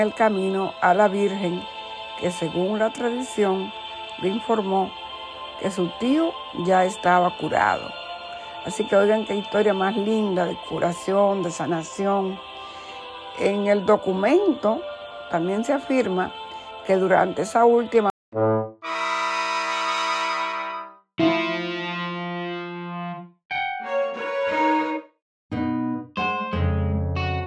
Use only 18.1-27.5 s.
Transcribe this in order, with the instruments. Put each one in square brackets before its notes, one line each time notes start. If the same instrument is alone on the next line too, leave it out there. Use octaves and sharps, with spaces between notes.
[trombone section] A2
[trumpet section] G3 E4 A#4 B5 C#6 D#6
[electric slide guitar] F3 F4 [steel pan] E4
[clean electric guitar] F#5 G5
[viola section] A#3 C#5
A#4 B4 C#5
[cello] D#4
[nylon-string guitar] B2 D#4
[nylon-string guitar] G#3 F#5 G#5 [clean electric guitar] C5
[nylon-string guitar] F2 C#3 [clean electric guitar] G#3
[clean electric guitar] F#4